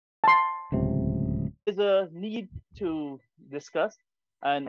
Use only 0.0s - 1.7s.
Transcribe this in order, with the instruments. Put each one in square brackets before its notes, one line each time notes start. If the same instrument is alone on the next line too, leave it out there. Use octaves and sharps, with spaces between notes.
[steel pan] A5 C6
[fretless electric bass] D1 C#2 C3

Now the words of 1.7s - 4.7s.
is a need to discuss, and